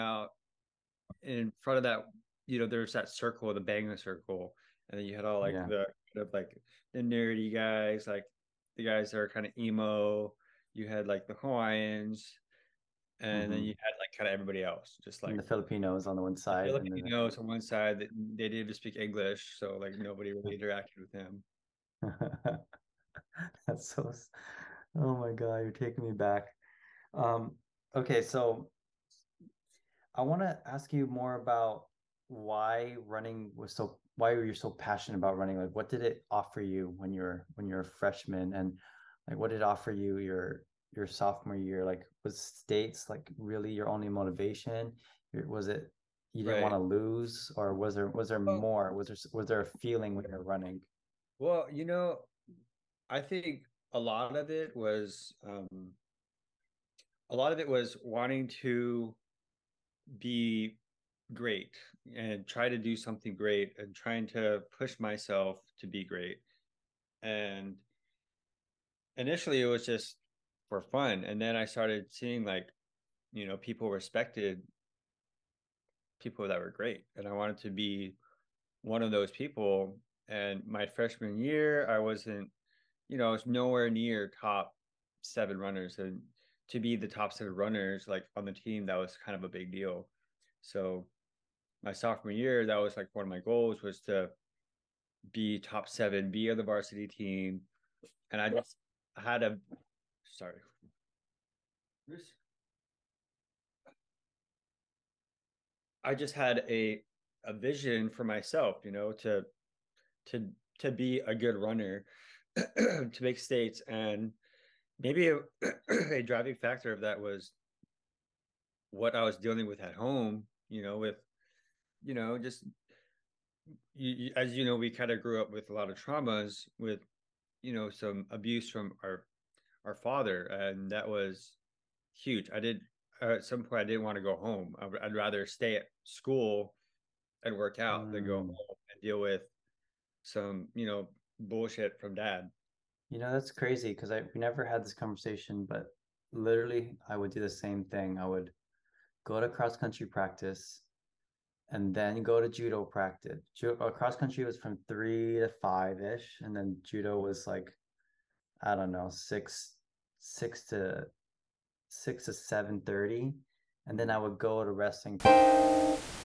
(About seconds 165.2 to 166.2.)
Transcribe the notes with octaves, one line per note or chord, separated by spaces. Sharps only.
D4 D#4 A#4 C5 E5 G5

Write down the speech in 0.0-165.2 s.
out in front of that. You know, there's that circle, the banger circle, and then you had all like Yeah. the kind of like the nerdy guys, like the guys that are kind of emo. You had like the Hawaiians, and then Mhm. you had like kind of everybody else, just like and the Filipinos on the one the side, then the- Filipinos on one side that they didn't even speak English, so like nobody really interacted with them. That's so, oh my God, you're taking me back. Um, okay, so I want to ask you more about why running was so, why were you so passionate about running? Like, what did it offer you when you're when you're a freshman, and like, what did it offer you your your sophomore year? Like, was states like really your only motivation? Was it you didn't Right. want to lose, or was there was there Well- more? Was there was there a feeling when you're running? Well, you know, I think a lot of it was um a lot of it was wanting to be great and try to do something great and trying to push myself to be great. And initially it was just for fun. And then I started seeing like, you know, people respected people that were great. And I wanted to be one of those people. And my freshman year, I wasn't, you know, I was nowhere near top seven runners. And to be the top seven runners like on the team, that was kind of a big deal. So my sophomore year, that was like one of my goals was to be top seven, be on the varsity team. And I just had a sorry. I just had a a vision for myself, you know, to to to be a good runner, to make states, and maybe a, a driving factor of that was what I was dealing with at home, you know, with you know just you, as you know, we kind of grew up with a lot of traumas, with you know some abuse from our our father, and that was huge. I did at some point I didn't want to go home. I, would- I'd rather stay at school and work out than go Mm. home and deal with some you know bullshit from dad. You know, that's crazy because I we never had this conversation, but literally I would do the same thing. I would go to cross country practice and then go to judo practice. Ju- uh, cross country was from three to five ish, and then judo was like, I don't know, six six to six to seven thirty, and then I would go to wrestling